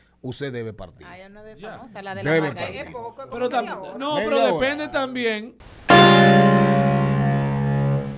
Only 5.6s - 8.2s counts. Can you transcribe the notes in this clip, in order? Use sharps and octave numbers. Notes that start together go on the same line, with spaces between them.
C#2 C#3 G3 G#3 F4